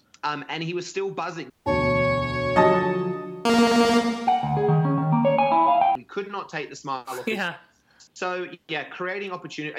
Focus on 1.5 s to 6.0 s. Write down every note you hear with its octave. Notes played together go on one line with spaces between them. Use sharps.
E1 D2 C#5 A5
D3 F3 F#3 D#5 A5 D#6
A#3
F#5
D2
G#4
D#3
C#4
D#3
A#3
C#5
G#5
E4
F5
G5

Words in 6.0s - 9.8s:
You could not take the smile off. Yeah. So yeah, creating opportunity.